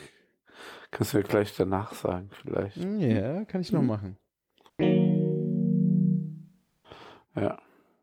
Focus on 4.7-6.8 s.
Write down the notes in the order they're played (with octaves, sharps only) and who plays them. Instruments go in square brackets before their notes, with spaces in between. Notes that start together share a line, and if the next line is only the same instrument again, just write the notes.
[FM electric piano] D#3 F#3 A#3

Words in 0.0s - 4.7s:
Kannst du ja gleich danach sagen, vielleicht. Ja, kann ich noch machen.